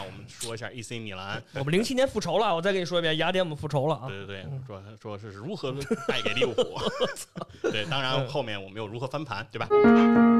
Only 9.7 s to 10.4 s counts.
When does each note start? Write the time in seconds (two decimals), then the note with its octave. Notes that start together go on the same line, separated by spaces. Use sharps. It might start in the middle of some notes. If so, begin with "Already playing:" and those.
Already playing: G#4
9.84 A#3
10.16 A#3